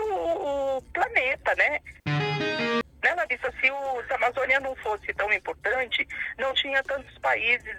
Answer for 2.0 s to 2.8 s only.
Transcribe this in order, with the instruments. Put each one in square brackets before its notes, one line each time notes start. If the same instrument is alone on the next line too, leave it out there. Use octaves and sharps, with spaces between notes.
[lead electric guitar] D3
G#4
D#4
A#3